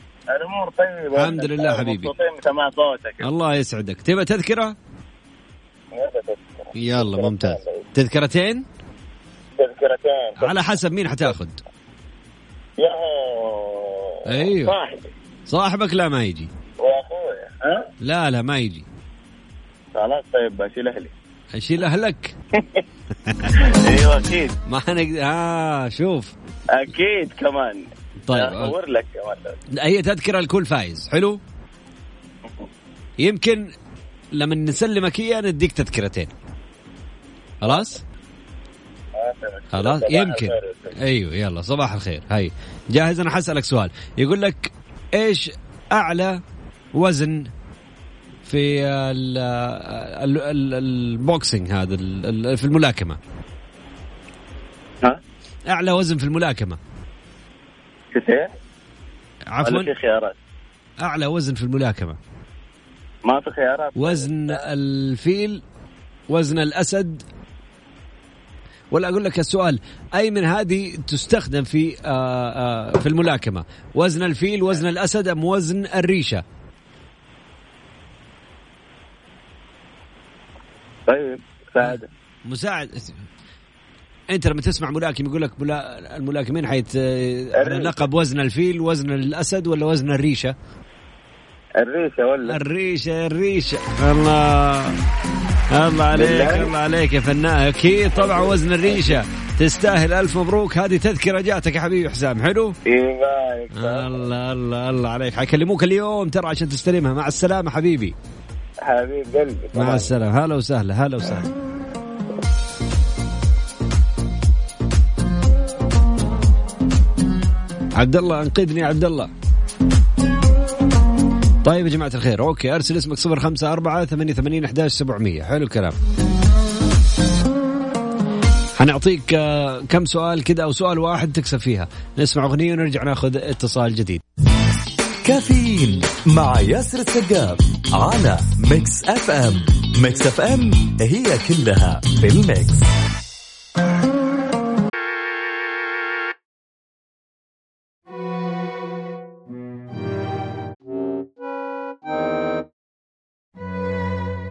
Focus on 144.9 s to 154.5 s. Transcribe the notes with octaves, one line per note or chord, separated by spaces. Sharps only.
F4 A4 A#4 G5 G#5 C#6
F3 F#4 B4
B2
G2 A#2 D#3 E3 G3 G5
F#2 C3
C#4 B4
E2 D#3 C4 D#4 G5
F#2 B4